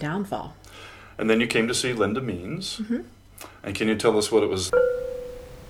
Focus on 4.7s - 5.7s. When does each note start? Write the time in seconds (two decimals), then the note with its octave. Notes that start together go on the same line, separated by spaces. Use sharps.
4.73 B4 C5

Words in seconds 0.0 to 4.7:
downfall. And then you came to see linda means. Mm-hmm and can you tell us what it was